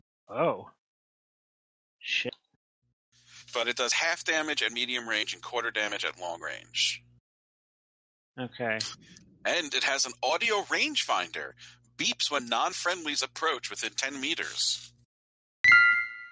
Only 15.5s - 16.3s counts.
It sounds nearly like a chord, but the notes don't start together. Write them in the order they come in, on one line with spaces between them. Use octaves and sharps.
B6 C7 F6